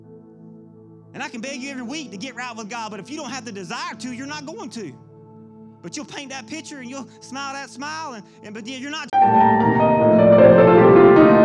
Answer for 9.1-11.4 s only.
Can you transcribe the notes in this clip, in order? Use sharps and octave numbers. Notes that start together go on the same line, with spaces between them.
G5
A2 G3 A#3 A5
A#5
C3 D#3 A#3 A#5
D#5
A2 F3 A#3
D5
D5
C3 F3 A3 C5
A4
F4
C3 G3 A#3 G4
F4
D3 A3 D#4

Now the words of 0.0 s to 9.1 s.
And I can beg you every week to get right with God, but if you don't have the desire to, you're not going to. But you'll paint that picture and you'll smile that smile, and, and but you're not